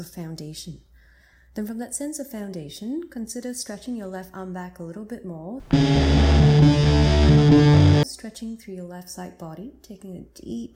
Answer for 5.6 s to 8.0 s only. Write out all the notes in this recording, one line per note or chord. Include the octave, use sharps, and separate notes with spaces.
D3 C#4
D2
D2
D3
D3 D4
D2
D2
D3
D3 D4
F#2